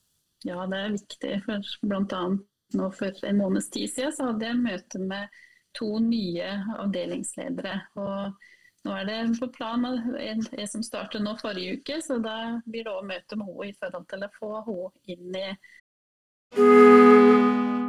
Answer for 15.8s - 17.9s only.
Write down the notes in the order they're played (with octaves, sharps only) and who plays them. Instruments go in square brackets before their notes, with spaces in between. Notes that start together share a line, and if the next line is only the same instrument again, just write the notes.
[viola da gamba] G#3 B3 [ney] G#4